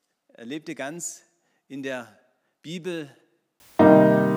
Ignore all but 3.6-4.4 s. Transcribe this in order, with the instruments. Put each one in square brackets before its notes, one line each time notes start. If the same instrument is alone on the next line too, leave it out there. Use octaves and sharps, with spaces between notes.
[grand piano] C3 D#3 G3 A#3 D#4